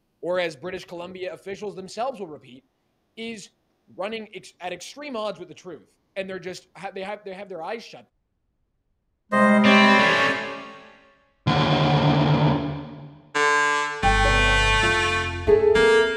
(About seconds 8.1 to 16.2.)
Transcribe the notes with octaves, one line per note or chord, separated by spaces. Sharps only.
C3 G3 G#3 C5 D#5
C4 G4 C#5 D5 B5
A3 C#4 C5
D#2 D3
D3
G1 A3 G5
C3 B3 C#5
F1 C4 F4
C#4 G#4 A4 E5
A#3 C4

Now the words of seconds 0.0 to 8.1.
or as British Columbia officials themselves will repeat, is running ex- at extreme odds with the truth. And they're just they have they have their eyes shut.